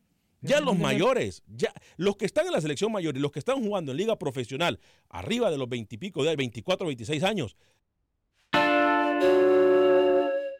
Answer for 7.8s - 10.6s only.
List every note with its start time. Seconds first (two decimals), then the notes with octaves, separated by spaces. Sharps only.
8.54 D4 F4 A4 D5
9.20 F#4 C#5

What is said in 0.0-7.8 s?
Ya los mayores, ya los que están en la selección mayor y los que están jugando en liga profesional arriba de los 20 y pico de 24, 26 años,